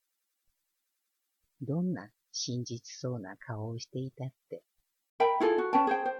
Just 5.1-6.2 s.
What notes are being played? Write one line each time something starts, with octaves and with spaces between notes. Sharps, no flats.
A#4 E5 G5 B5
E4 F4 G#4 A4
F#4
C#4 B4 G5 A5
G#4 C5 G5
C5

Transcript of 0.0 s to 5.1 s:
どんな真実そうな顔をしていたって、